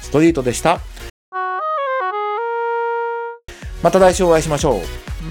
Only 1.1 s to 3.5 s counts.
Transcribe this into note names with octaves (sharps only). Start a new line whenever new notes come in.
F#4
D#5
C#5
C5
F#4
G#4
A#4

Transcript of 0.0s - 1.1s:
トリートでした。